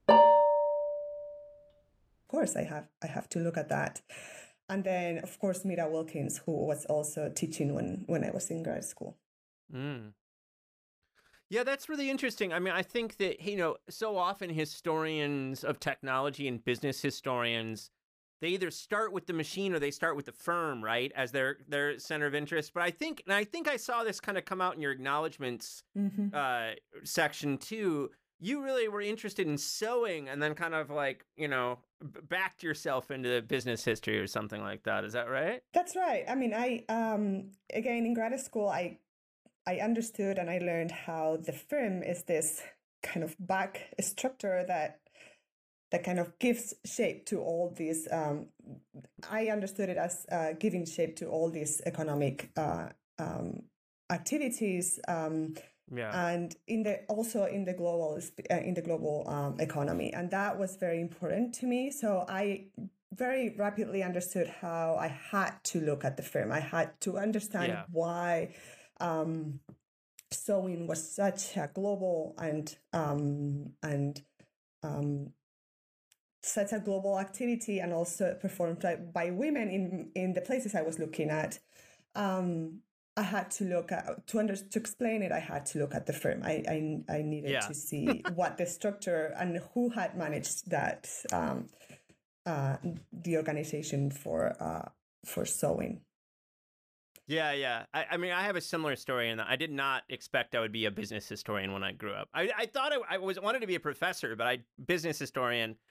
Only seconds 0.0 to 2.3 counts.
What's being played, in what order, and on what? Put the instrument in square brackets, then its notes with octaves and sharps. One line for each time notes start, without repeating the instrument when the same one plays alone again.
[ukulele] D5 A#5